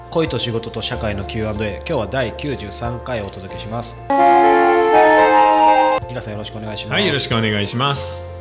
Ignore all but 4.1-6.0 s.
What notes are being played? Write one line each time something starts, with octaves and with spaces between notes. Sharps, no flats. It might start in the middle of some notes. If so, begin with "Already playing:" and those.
Already playing: C#4
F4
F#5
A4 F5 G5
A4
D#4 F#5 G#5
G#5 A#5
C5 G#5 A#5
G#5 A#5
D#4
C5
G5
G#5